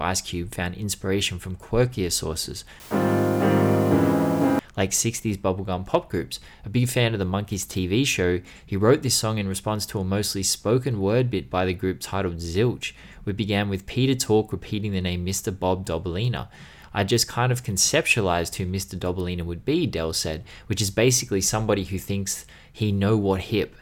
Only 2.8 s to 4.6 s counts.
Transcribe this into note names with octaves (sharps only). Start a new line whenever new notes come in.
G#2 D#3 G3 C4 F4
G#2 D#3 G3 C4 F4
F2 C#3 E3 G#3 C4
C#3 E3 G#3 C4